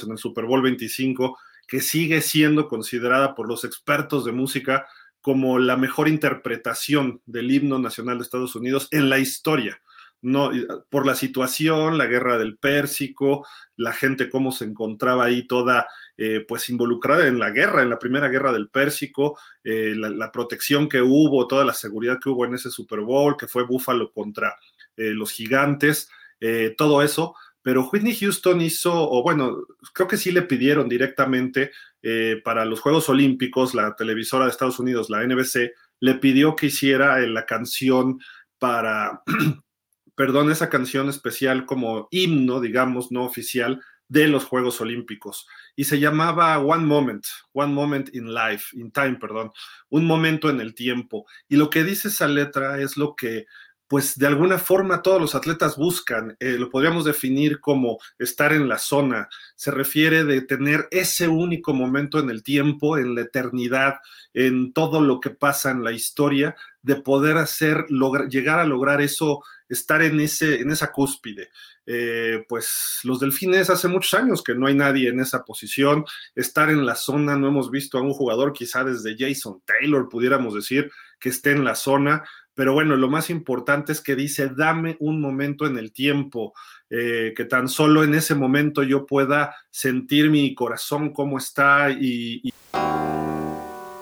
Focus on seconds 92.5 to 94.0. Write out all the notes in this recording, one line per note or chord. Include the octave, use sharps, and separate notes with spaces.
D#2 G3 A#3 C4 F#4